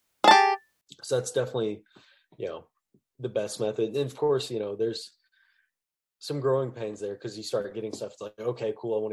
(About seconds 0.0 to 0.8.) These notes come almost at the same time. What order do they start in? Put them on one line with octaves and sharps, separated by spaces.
G#4 A5 G4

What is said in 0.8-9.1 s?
so that's definitely, you know, the best method. And of course, you know, there's some growing pains there because you start getting stuff it's like, okay, cool, I want